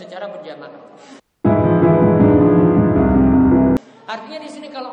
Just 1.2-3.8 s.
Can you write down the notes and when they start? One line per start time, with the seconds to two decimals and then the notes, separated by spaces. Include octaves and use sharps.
1.44 G#2 E3 E4
1.64 F3
1.82 E3 F3 E4
2.02 G#2
2.20 G#2 D4
2.39 F3
2.57 F3
2.77 G#2
2.95 C2
3.14 C3
3.33 C2
3.51 E3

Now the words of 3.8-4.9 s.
Artinya di sini kalau